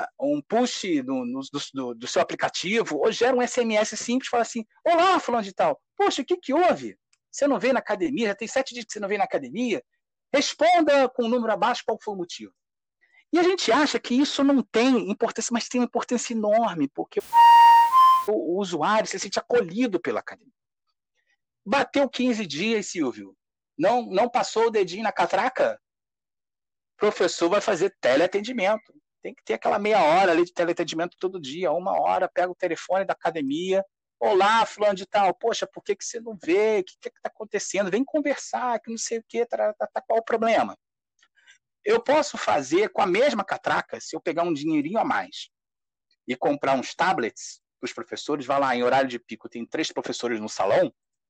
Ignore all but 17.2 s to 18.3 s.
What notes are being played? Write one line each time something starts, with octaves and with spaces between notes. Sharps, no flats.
A#5
C6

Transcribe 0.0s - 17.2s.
um, push do, do, do, seu aplicativo, ou gera um SMS simples, fala assim, olá, fulano de tal, poxa, o que, que houve? Você não veio na academia, já tem sete dias que você não veio na academia, Responda com o um número abaixo qual foi o motivo. E a gente acha que isso não tem importância, mas tem uma importância enorme, porque